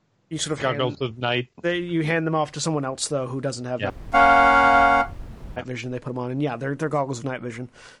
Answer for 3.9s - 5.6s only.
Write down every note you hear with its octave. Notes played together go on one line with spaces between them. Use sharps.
A#3 C#4 F5 F#5